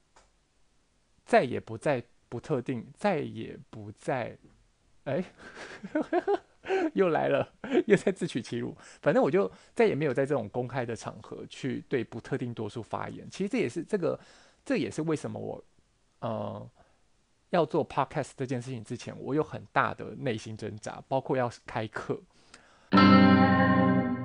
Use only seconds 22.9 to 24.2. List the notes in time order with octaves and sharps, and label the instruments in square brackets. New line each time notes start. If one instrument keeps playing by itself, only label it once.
[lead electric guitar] B1 C4 [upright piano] G2 E6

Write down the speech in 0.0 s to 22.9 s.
再也不再不特定，再也不再，哎，又来了，又在自取其辱。反正我就再也没有在这种公开的场合去对不特定多数发言。其实这也是这个，这也是为什么我，呃，要做 podcast 这件事情之前，我有很大的内心挣扎，包括要开课，